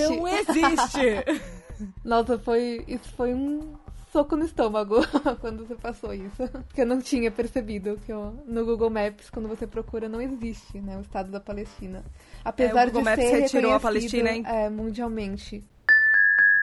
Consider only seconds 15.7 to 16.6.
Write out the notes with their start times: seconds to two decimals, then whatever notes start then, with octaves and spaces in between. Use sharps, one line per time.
15.89 A6
16.14 G#6
16.39 G#6